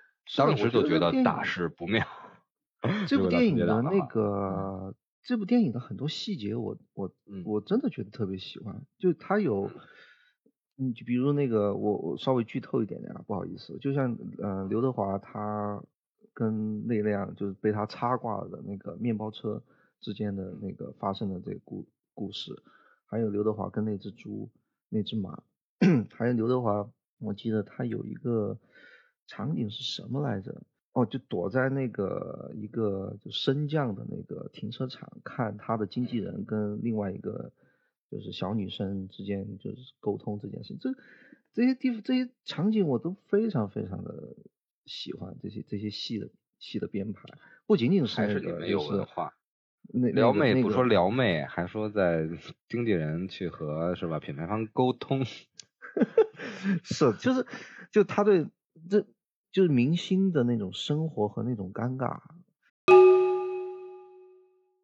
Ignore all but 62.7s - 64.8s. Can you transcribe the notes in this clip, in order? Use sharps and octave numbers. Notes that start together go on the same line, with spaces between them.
F#4 G#5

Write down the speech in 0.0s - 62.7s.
当时就觉得大事不妙。这部电影的那个这部电影的很多细节，我我我真的觉得特别喜欢，就它有。嗯，就比如那个，我我稍微剧透一点点啊，不好意思，就像呃刘德华他跟那辆就是被他插挂了的那个面包车之间的那个发生的这个故故事，还有刘德华跟那只猪、那只马，还有刘德华，我记得他有一个场景是什么来着？哦，就躲在那个一个就升降的那个停车场，看他的经纪人跟另外一个。就是小女生之间就是沟通这件事情，这这些地方这些场景我都非常非常的喜欢，这些这些戏的戏的编排，不仅仅是还是你没有文化，那撩妹不说撩妹，还说在经纪人去和是吧品牌方沟通，是就是就他对这就是明星的那种生活和那种尴尬，